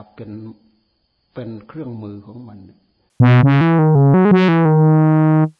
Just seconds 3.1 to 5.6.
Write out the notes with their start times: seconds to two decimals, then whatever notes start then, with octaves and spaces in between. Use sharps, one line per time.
3.20 B2
3.43 C#3
3.61 E3
3.79 D#3
3.95 C#3
4.14 F#3
4.25 G#3
4.31 F#3
4.48 E3
4.65 D#3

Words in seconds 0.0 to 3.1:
เป็นเป็นเครื่องมือของมัน